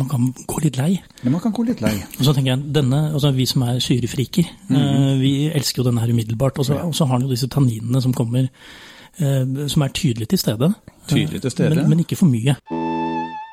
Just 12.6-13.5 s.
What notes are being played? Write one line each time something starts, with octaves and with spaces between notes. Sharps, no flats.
E2 A5